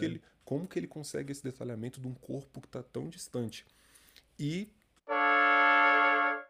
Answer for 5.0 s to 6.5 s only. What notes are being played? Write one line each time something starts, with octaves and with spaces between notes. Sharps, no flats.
D4 A4 C#5 F5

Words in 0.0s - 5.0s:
que ele, como que ele consegue esse detalhamento de um corpo que está tão distante? E